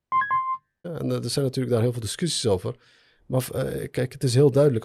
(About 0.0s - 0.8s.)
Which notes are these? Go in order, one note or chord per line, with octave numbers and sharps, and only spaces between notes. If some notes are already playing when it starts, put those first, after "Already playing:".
C6
G#6
C6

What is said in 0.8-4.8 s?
En eh, er zijn natuurlijk daar heel veel discussies over. Maar uh, kijk, het is heel duidelijk.